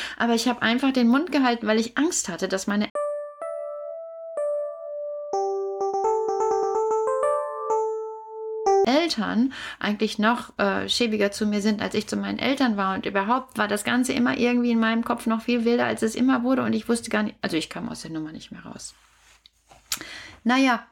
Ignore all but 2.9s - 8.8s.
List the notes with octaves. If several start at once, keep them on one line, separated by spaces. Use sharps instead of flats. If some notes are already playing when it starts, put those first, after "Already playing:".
D5
E5
D5
G4
G4
G4
A4
G4
A4
G4
G4
A4
A4
C5
D5
A4
G4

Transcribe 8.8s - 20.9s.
Eltern eigentlich noch äh, schäbiger zu mir sind, als ich zu meinen Eltern war. Und überhaupt war das Ganze immer irgendwie in meinem Kopf noch viel wilder, als es immer wurde. Und ich wusste gar nicht, also ich kam aus der Nummer nicht mehr raus. Naja,